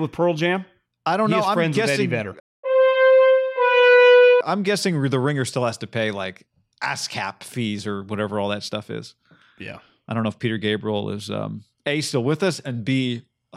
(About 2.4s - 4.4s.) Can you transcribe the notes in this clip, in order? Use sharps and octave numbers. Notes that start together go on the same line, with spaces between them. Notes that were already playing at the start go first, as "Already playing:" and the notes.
C5
B4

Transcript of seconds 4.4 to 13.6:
I'm guessing the ringer still has to pay like ASCAP fees or whatever all that stuff is. Yeah. I don't know if Peter Gabriel is um, a still with us and b a